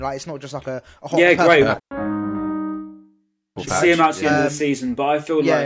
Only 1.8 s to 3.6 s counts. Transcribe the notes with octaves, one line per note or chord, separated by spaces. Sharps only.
C#4
G#2 D#4
G3
D#4
G3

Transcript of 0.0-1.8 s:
Like, it's not just like a, a hot Yeah, great. patch.